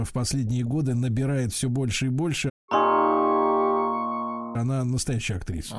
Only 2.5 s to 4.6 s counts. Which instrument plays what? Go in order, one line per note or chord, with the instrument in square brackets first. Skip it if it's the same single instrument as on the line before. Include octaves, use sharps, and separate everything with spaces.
[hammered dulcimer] A#2 D#4 G#5 [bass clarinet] G4 [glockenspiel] A#5 C6 [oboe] C#6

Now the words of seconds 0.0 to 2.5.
в последние годы набирает все больше и больше.